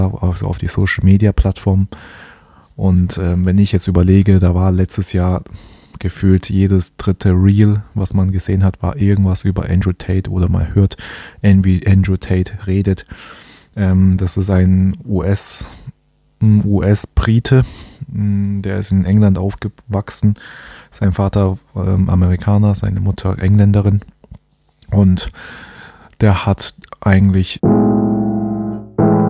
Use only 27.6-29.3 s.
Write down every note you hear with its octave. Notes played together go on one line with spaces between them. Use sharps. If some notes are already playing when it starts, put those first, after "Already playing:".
B1 A2 G#3
A2 E3 G#3